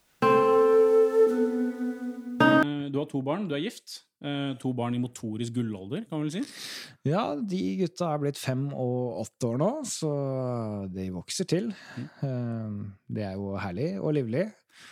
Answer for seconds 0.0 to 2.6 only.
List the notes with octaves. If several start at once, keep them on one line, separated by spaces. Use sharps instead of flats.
C4 A4
B3
C#4 D#4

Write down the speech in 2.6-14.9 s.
du har to barn, du er gift. To barn i motorisk gullalder, kan vi vel si? Ja, de gutta er blitt fem og åtte år nå, så de vokser til. Mm. Det er jo herlig og livlig.